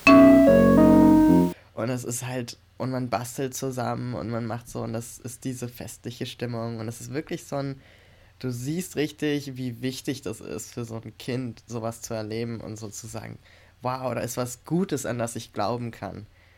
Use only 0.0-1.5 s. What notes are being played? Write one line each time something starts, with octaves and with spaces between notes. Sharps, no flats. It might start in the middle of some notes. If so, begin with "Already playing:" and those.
B1 C#4 E5
F#1 C#5
D#4
F2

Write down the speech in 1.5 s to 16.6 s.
Und es ist halt, und man bastelt zusammen und man macht so, und das ist diese festliche Stimmung. Und es ist wirklich so ein, du siehst richtig, wie wichtig das ist für so ein Kind, sowas zu erleben und sozusagen, wow, da ist was Gutes, an das ich glauben kann.